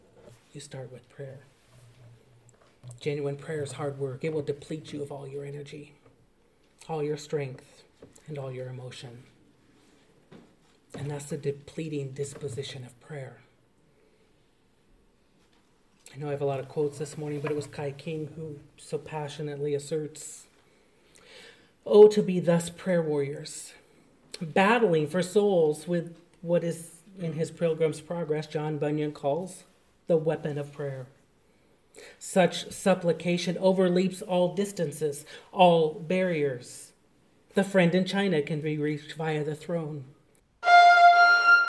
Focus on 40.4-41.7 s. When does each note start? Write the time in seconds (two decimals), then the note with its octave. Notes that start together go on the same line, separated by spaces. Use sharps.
40.65 F5
41.15 F6